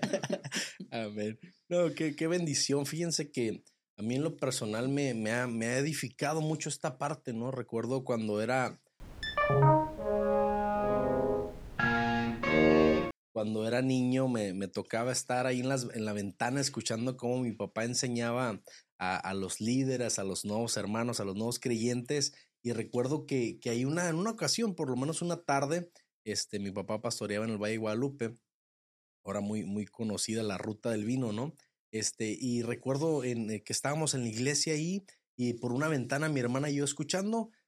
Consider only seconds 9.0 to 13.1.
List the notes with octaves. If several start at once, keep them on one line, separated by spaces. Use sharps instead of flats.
A6
D5
C#3
D#4
G#3 C#5
E2 C3
A#3 F4 F5 G#5
D#2 F4 C5 C#5